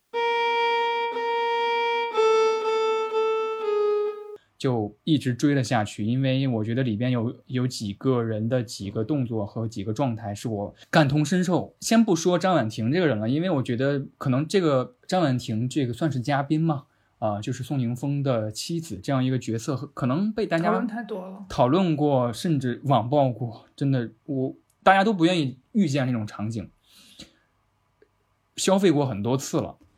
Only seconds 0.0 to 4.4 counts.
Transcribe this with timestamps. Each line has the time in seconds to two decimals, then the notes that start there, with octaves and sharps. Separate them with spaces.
0.14 A#4
1.13 A#4
2.13 A4
2.63 A4
3.12 A4
3.63 G#4